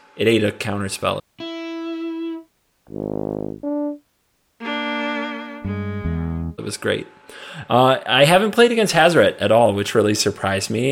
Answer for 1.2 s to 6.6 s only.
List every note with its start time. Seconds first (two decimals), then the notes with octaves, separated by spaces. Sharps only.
1.40 E4
2.89 G#1
3.63 D4
4.60 A#3 D4
5.64 G2 G#3
6.05 E2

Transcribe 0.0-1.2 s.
It ate a counter spell.